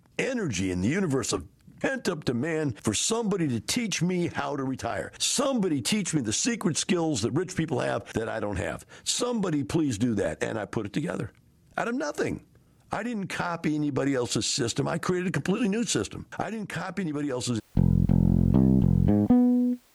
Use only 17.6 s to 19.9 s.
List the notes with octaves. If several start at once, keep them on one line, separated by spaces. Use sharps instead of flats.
F1
F1
C2
F1
G#2
B3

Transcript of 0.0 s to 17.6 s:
energy in the universe of pent up demand for somebody to teach me how to retire. Somebody teach me the secret skills that rich people have that I don't have. Somebody please do that. And I put it together out of nothing. I didn't copy anybody else's system. I created a completely new system. I didn't copy anybody else's